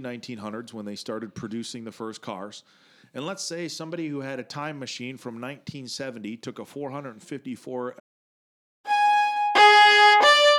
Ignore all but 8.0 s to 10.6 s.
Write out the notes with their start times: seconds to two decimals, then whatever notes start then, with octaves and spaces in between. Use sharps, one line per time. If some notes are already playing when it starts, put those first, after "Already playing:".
8.86 G#5
9.56 G#4
10.22 D5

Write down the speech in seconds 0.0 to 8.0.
1900s when they started producing the first cars. And let's say somebody who had a time machine from 1970 took a 454